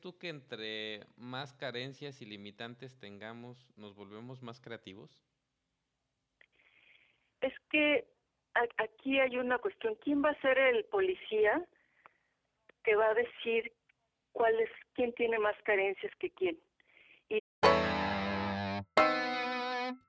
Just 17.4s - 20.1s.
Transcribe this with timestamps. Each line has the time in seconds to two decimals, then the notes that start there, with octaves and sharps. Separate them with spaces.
17.63 E2 G2 A4 B4 C#5 E5
18.97 D#3 B3 C4 E6 C7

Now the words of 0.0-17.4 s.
tú que entre más carencias y limitantes tengamos, nos volvemos más creativos? Es que aquí hay una cuestión. ¿Quién va a ser el policía que va a decir cuál es, quién tiene más carencias que quién y